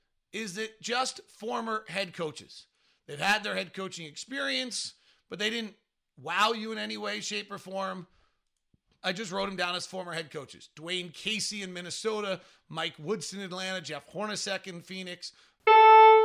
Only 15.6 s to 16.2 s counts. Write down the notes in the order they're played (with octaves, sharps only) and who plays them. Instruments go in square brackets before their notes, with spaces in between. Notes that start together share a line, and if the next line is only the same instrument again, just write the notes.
[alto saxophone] A4